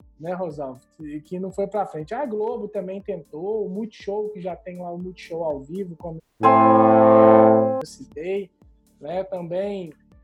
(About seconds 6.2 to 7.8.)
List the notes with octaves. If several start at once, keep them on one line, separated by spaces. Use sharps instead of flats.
A2 C4 C5 G#5